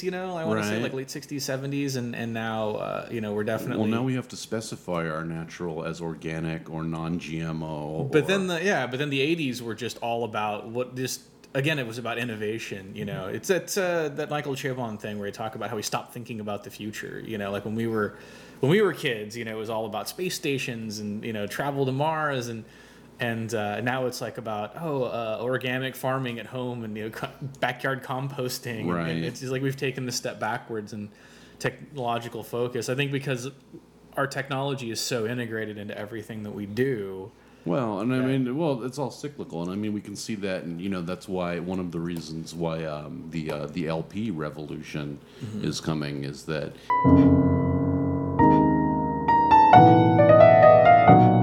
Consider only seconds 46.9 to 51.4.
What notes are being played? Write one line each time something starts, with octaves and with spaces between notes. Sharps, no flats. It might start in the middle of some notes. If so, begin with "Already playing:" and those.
Already playing: B5
F#1 F2 C#3
D#2 D#3 G#3 C4 A#5
A#5
A5
B1 A2 E3 F#5
D5
D#5
E5
D#5
F5
B1 A#2 F#3 A#3 F#5